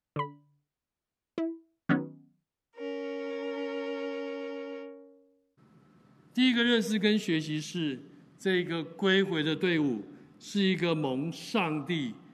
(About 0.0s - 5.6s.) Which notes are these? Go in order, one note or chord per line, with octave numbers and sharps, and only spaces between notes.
D3 B5
E4
D#3 F#3 B3 C#4
C#4 A#4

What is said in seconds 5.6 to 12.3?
第一个认识跟学习是，这个归回的队伍是一个蒙上帝